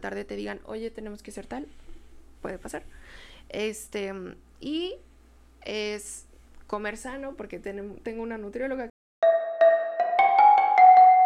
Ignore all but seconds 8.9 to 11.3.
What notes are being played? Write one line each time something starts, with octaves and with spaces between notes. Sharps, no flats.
E5
E5
F5
G5
G#5
G5
F#5
F#5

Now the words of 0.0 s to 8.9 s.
tarde te digan, oye, tenemos que hacer tal. Puede pasar. Este, y es comer sano, porque tengo una nutrióloga